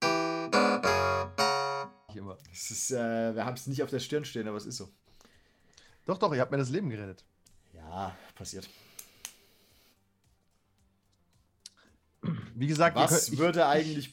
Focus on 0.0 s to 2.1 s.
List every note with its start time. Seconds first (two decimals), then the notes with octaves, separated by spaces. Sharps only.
0.02 E3 G4
0.53 G#2 B3 C#4 D4
0.84 F#2 C#3 G#4
1.38 C#3 F#5 A#5